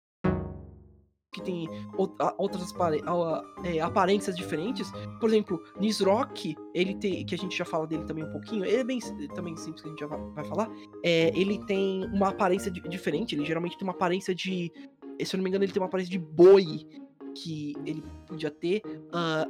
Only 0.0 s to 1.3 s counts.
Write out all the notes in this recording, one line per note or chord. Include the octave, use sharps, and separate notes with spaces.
C#2 F#2 D#3 F#3